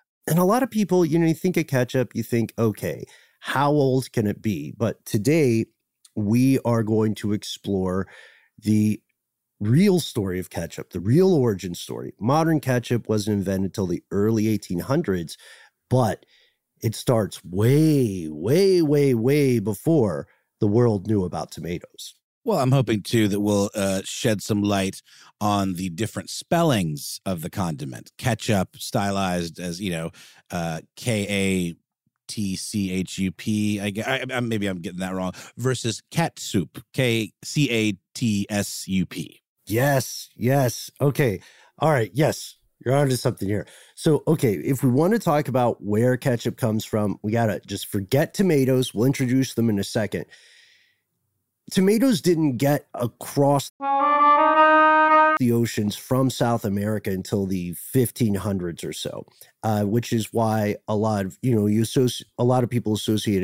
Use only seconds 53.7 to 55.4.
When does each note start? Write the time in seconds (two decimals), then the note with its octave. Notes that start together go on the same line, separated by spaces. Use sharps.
53.82 C#4
54.00 D4
54.18 D4
54.37 D#4
54.55 D#4
55.10 D#4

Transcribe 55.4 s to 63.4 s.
the oceans from South America until the 1500s or so, uh, which is why a lot of you know you associ- a lot of people associate